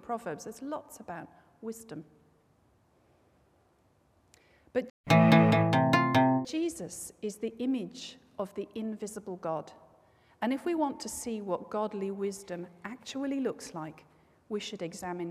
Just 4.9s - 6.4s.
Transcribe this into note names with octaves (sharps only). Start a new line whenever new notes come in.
A2 E3
E3
E3
C3
F4
C3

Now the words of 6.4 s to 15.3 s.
Jesus is the image of the invisible God. And if we want to see what godly wisdom actually looks like, we should examine